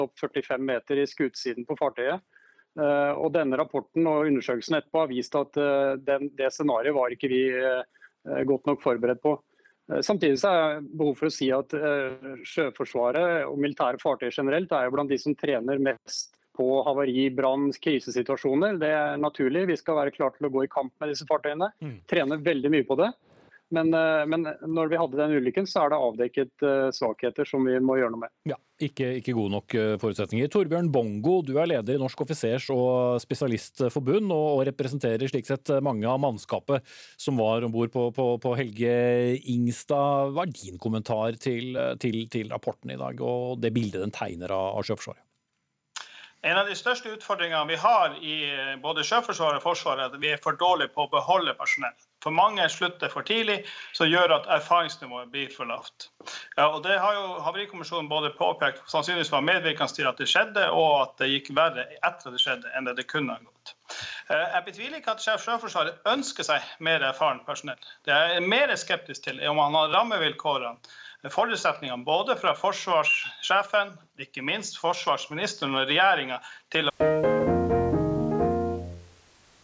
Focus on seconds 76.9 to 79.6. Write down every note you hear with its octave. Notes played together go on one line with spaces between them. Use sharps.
D#3 A#4 D#5
A#3 G#4 C5
C5
F2 F4 A#4
F1 F4 A#4
D#3 D#4 G#4
A#3
G#4
F2 F4 A#4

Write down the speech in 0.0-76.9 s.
opp 45 meter i skutsiden på fartøyet. og Denne rapporten og undersøkelsen etterpå har vist at den, det scenarioet var ikke vi godt nok forberedt på. Samtidig så er det behov for å si at Sjøforsvaret og militære fartøy generelt er jo blant de som trener mest på havari, brann, krisesituasjoner. Det er naturlig. Vi skal være klare til å gå i kamp med disse fartøyene. Mm. Trene veldig mye på det. Men, eh, men, når vi hadde den ulykken, så er det avdekket eh, svakheter som vi må gjøre noe med. Ja, ikke, ikke gode nok eh, forutsetninger. Torbjørn Bongo, du er leder i Norsk offisers- og spesialistforbund, og, representerer slik sett mange av mannskapet som var om bord på, på, på, Helge Ingstad. Hva er din kommentar til, til, til, rapporten i dag, og det bildet den tegner av, av Sjøforsvaret? En av de største utfordringene vi har i eh, både Sjøforsvaret og Forsvaret, er at vi er for dårlige på å beholde personell. For mange slutter for tidlig, som gjør at erfaringsnivået blir for lavt. Og Det har jo Havarikommisjonen både påpekt sannsynligvis var medvirkende til at det skjedde, og at det gikk verre etter at det skjedde enn det det kunne ha gått. Eh, jeg betviler ikke at sjef Sjøforsvaret ønsker seg mer erfaren personell. Det jeg er mer skeptisk til, er om han har rammevilkårene forutsetningene både fra forsvarssjefen, ikke minst forsvarsministeren og regjeringa, til